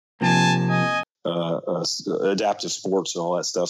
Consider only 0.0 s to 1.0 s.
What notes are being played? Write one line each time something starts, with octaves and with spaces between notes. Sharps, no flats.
C3 F3 A#3 G#5 A5
D#5 G#5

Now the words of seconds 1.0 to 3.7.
uh, uh, adaptive sports and all that stuff.